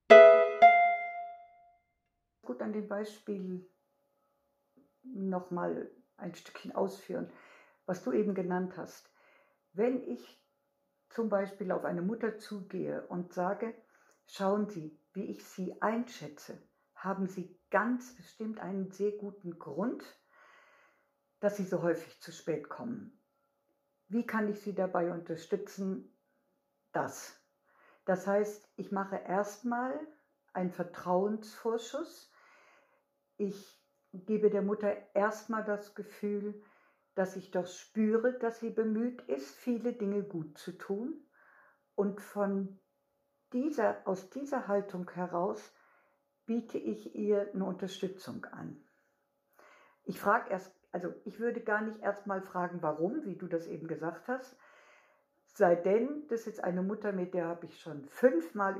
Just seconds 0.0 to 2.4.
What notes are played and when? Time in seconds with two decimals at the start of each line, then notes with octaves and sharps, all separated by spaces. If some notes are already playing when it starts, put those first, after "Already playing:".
0.10 G#4 B4 E5
0.62 F5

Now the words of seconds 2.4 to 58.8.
gut an dem Beispiel nochmal ein Stückchen ausführen, was du eben genannt hast. Wenn ich zum Beispiel auf eine Mutter zugehe und sage, schauen Sie, wie ich Sie einschätze, haben Sie ganz bestimmt einen sehr guten Grund, dass Sie so häufig zu spät kommen. Wie kann ich Sie dabei unterstützen? Das. Das heißt, ich mache erstmal ein Vertrauensvorschuss. Ich gebe der Mutter erstmal das Gefühl, dass ich doch spüre, dass sie bemüht ist, viele Dinge gut zu tun. Und von dieser, aus dieser Haltung heraus biete ich ihr eine Unterstützung an. Ich frage erst, also ich würde gar nicht erstmal fragen, warum, wie du das eben gesagt hast, Sei denn, das ist jetzt eine Mutter, mit der habe ich schon fünfmal